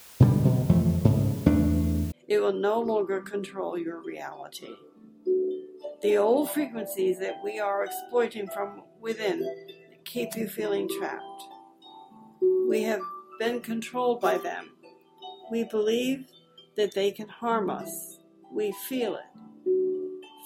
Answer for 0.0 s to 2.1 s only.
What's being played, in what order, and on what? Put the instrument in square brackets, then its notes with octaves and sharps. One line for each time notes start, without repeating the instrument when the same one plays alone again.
[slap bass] B2 D3 D#3 G3
B2 F#3
F2 E3 F3 A3
G#2 C#3
E2 A3 D4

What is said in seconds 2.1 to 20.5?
it will no longer control your reality. The old frequencies that we are exploiting from within keep you feeling trapped. We have been controlled by them. We believe that they can harm us. We feel it.